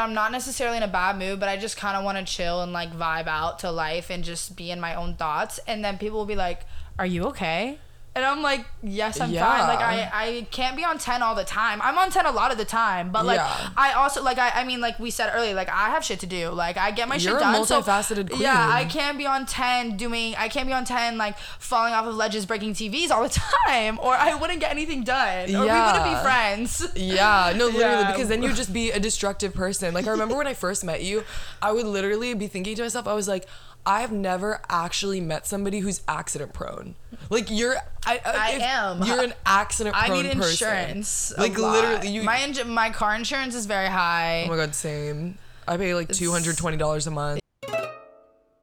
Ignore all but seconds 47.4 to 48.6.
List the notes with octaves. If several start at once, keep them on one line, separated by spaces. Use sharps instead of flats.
C#5
G#4
E5
G4
D#5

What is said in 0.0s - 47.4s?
I'm not necessarily in a bad mood, but I just kind of want to chill and like vibe out to life and just be in my own thoughts. And then people will be like, "Are you okay?" And I'm like, "Yes, I'm Yeah. fine." Like I I can't be on 10 all the time. I'm on 10 a lot of the time, but like Yeah. I also like I I mean like we said earlier, like I have shit to do. Like I get my You're shit a done. so- multifaceted queen. Yeah, I can't be on 10 doing I can't be on 10 like falling off of ledges breaking TVs all the time or I wouldn't get anything done. Or we wouldn't be friends. Yeah, no, literally, Yeah. because then you'd just be a destructive person. Like I remember when I first met you, I would literally be thinking to myself, I was like, I have never actually met somebody who's accident prone. Like you're, I, uh, I am. You're an accident prone. Person. I need insurance. Like literally, you. my inj- my car insurance is very high. oh my god, same. I pay like two hundred twenty dollars a month.